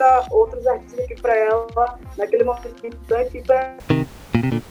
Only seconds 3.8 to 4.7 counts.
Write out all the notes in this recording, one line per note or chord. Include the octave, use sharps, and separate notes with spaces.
C3 D#3
A#2
C3
A#2 D3